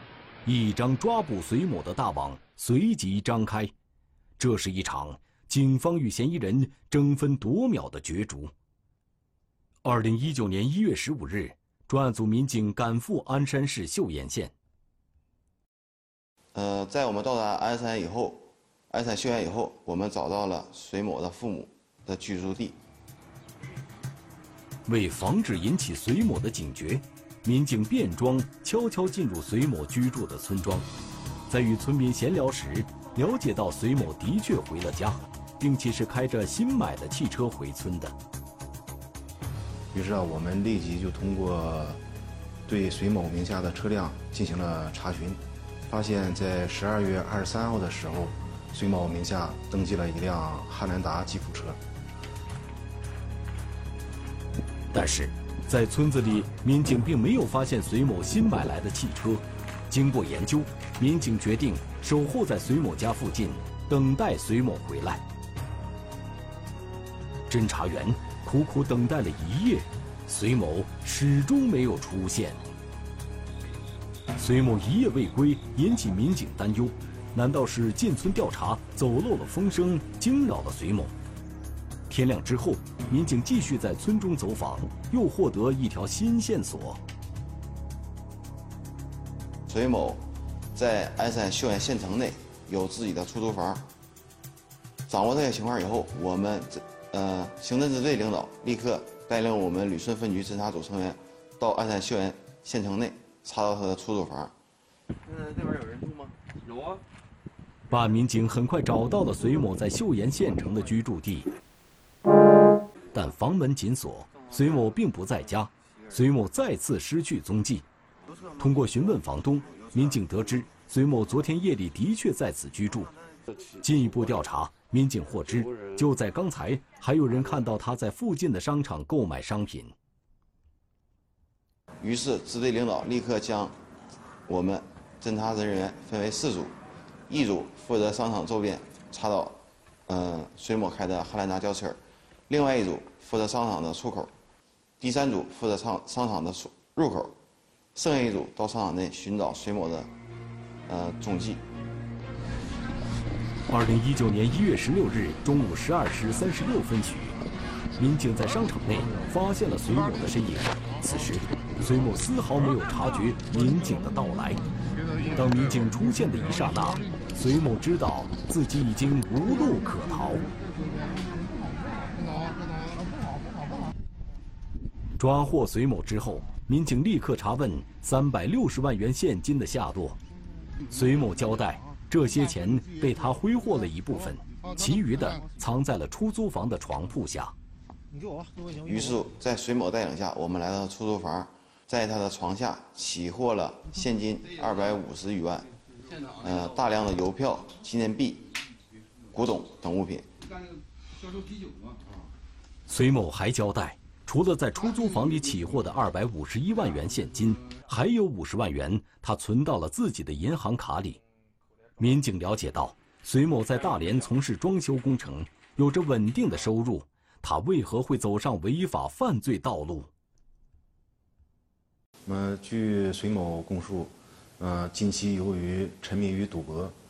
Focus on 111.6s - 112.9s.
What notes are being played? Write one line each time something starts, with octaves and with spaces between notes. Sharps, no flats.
D3 G3 G#3 F4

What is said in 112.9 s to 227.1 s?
但房门紧锁，隋某并不在家。隋某再次失去踪迹。通过询问房东，民警得知隋某昨天夜里的确在此居住。进一步调查，民警获知，就在刚才，还有人看到他在附近的商场购买商品。于是，支队领导立刻将我们侦查人员分为四组，一组负责商场周边查找，嗯，隋某开的汉兰达轿车；另外一组负责商场的出口；第三组负责商商场的出入口；剩下一组到商场内寻找隋某的，呃，踪迹。二零一九年一月十六日中午十二时三十六分许，民警在商场内发现了隋某的身影。此时，隋某丝毫没有察觉民警的到来。当民警出现的一刹那，隋某知道自己已经无路可逃。抓获隋某之后，民警立刻查问三百六十万元现金的下落。隋某交代。这些钱被他挥霍了一部分，其余的藏在了出租房的床铺下。于是，在隋某带领下，我们来到出租房，在他的床下起获了现金二百五十余万，呃，大量的邮票、纪念币、古董等物品。隋某还交代，除了在出租房里起获的二百五十一万元现金，还有五十万元他存到了自己的银行卡里。民警了解到，隋某在大连从事装修工程，有着稳定的收入。他为何会走上违法犯罪道路？那么，据隋某供述，呃，近期由于沉迷于赌博，